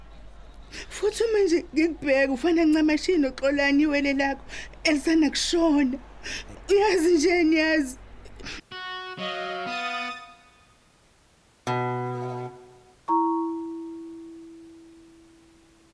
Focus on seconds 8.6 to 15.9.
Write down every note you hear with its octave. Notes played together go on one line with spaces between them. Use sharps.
F#4
F#3 D#5 F5
B3 D#6 A6
B2
E4 A#5 C#6